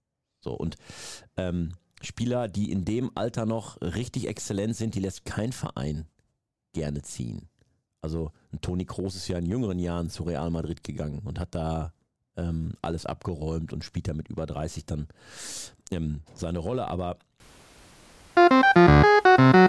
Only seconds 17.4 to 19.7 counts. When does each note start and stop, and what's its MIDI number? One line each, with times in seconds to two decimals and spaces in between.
18.37 18.47 65
18.51 18.61 60
18.63 18.71 79
18.76 18.86 53
18.87 19.02 38
19.03 19.19 68
19.25 19.36 66
19.38 19.52 48
19.54 19.66 54